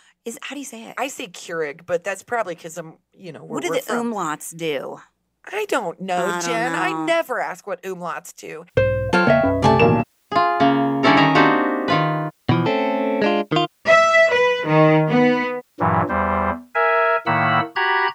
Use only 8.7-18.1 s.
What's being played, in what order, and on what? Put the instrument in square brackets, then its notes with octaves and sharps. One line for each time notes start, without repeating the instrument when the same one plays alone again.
[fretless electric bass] B1 G#2 [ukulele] C5
[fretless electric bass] F#3 [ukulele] F4 C5 C#5 [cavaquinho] A4 F5 G5
[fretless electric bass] E1 C#3 A#3 [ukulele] C#5 D#5 E5
[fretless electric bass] B1 F#2 C#4 [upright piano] B4
[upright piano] C3 A3 [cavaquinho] D5 G#5 A5
[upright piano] D#1 B1 E7 [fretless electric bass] A2 E3 [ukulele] A#4
[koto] F4 G#4
C#3 A#3
D3 G3 C#4 E4 A4 A#4
D#3 D#5 E5 G#5 A#5
A#3 C4 D4 D#4 F#4 G4
D#3 F4 B4
[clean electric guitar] B2 E3 F3
A3 C4 C#4 A4
G#3 D4 F4
D#3 F4
[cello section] E5
B4
D#3
B3
[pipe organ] G2 A#2 E3 F#3
E2 G3 C5
A#4 E5 G#5
A2 D#3 A#3 F#5 B5 E6
F#4 G4 A#5 B5 F#6 G#6